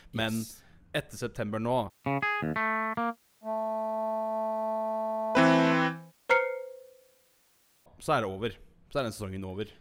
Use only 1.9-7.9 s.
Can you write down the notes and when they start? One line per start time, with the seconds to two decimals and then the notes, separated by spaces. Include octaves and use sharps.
2.06 C#3
2.22 G#4
2.42 D#2
2.56 A3
2.97 A#3
3.43 A3
5.35 E3 C4 B4
6.29 B4 C5 A#5 F6 C7 C#7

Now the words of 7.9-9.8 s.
så er det over. Så er den sesongen over.